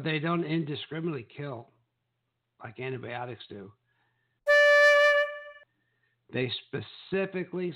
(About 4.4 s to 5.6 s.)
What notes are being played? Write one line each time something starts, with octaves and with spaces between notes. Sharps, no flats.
D5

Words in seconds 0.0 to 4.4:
they don't indiscriminately kill like antibiotics do.